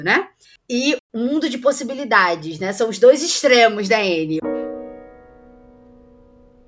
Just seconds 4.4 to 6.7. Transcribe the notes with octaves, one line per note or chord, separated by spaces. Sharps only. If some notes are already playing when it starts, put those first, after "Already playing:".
B3 D#4 A#4 C#5